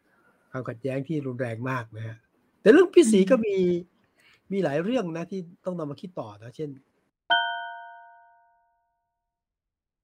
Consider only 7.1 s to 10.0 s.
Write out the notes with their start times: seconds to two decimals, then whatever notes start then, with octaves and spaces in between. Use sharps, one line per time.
7.30 F5 A#5 F#6 G6 G7